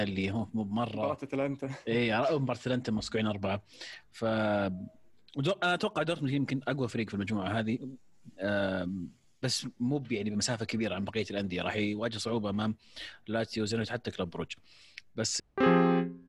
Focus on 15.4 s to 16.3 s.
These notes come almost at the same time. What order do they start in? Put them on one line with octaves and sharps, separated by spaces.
G4 C4 G#4 F3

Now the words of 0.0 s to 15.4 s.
اللي هو مو مباراة بمره أتلانتا. إي مباراة أتلانتا مسكوين أربعة. ف. أنا أتوقع دورتموند يمكن أقوى فريق في المجموعة هذه. بس مو يعني بمسافة كبيرة عن بقية الأندية. راح يواجه صعوبة أمام لاتسيو زينيت حتى كلوب بروج. بس